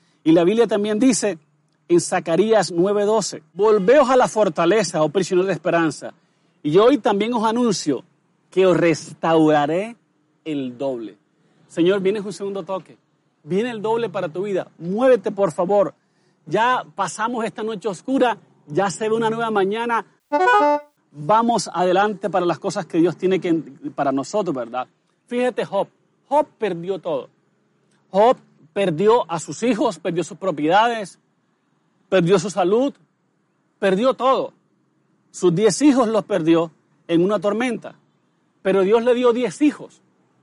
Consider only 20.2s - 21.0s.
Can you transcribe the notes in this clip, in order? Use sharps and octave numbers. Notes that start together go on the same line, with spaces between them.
D4
F#4
B4
G#4
D4